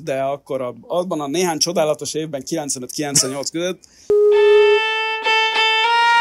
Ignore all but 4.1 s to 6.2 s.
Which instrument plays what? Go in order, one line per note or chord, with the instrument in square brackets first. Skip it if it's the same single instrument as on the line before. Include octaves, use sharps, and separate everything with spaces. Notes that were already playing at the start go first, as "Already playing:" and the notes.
Already playing: [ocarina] G#4
[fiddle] A4
A4
A4
A#4